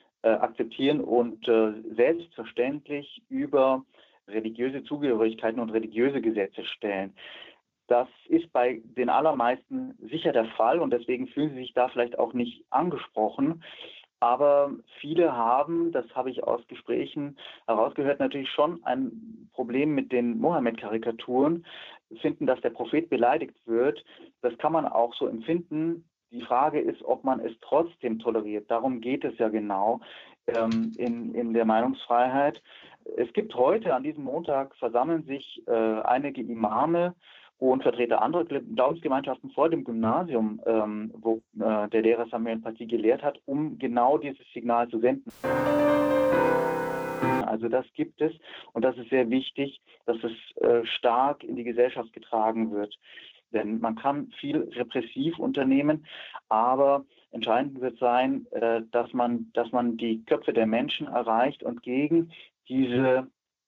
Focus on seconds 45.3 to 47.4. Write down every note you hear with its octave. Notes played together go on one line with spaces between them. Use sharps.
E1 E2 D3 C4
D4
D5
C5
C5
C2 C3 E3 B4
C3 E3